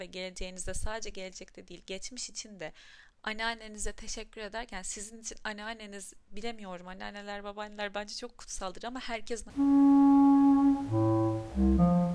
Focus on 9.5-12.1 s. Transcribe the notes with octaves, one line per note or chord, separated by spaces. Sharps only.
C#4
A2
C2
F3